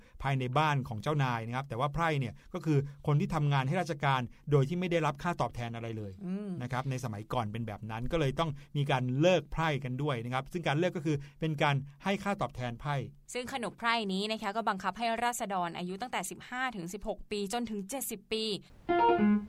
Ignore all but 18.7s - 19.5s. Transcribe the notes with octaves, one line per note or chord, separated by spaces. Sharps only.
F4
A#4
F4
G#3